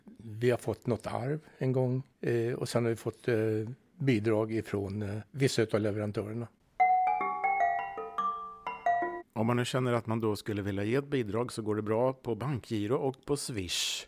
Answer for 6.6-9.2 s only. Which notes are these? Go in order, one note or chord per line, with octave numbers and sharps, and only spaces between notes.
F#5
G#5
G4
G5
F5
B5
A4
D6
B5
F5
F4